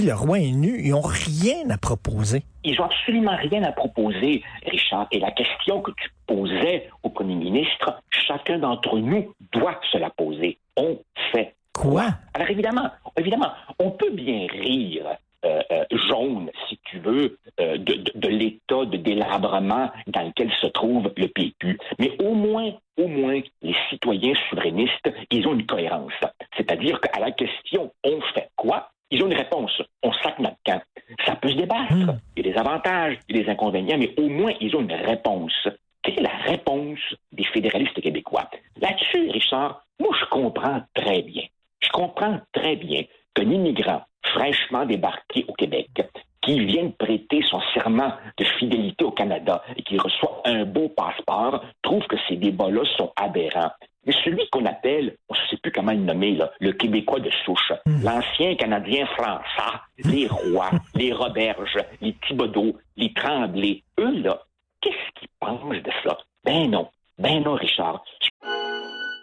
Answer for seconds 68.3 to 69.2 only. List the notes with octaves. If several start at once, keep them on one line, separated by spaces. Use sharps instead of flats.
A#3 F4 G#4 F#6
F#6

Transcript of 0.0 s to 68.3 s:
le roi est nu, ils ont rien à proposer. Ils ont absolument rien à proposer, Richard. Et la question que tu posais au premier ministre, chacun d'entre nous doit se la poser. On fait Quoi? Alors évidemment, évidemment, on peut bien rire euh, euh, jaune, si tu veux, euh, de, de- de l'état de délabrement dans lequel se trouve le PQ. Mais au moins, au moins, les citoyens souverainistes, ils ont une cohérence. C'est-à-dire qu'à la question on fait quoi, ils ont une réponse. On sac notre camp. Ça peut se débattre. Hmm. Il y a des avantages, il y a des inconvénients, mais au moins, ils ont une réponse. Quelle est la réponse des fédéralistes québécois? Là-dessus, Richard, moi, je comprends très bien. Comprends très bien qu'un immigrant fraîchement débarqué au Québec, qui vient de prêter son serment de fidélité au Canada et qui reçoit un beau passeport, trouve que ces débats-là sont aberrants. Mais celui qu'on appelle, on ne sait plus comment le nommer, là, le Québécois de souche, l'ancien Canadien français, les Rois, les Roberges, les Thibodeau, les Tremblay, eux, là, qu'est-ce qu'ils pensent de ça? Ben non. Ben non, Richard. Ce